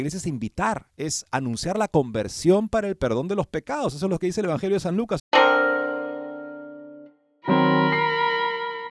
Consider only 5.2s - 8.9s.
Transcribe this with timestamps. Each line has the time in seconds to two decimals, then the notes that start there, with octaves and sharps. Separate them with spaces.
5.33 D3 C4 A#4
7.48 D#3 F#3 C4 A#4 B5
7.92 C7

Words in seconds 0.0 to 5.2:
iglesia, es invitar, es anunciar la conversión para el perdón de los pecados. Eso es lo que dice el Evangelio de San Lucas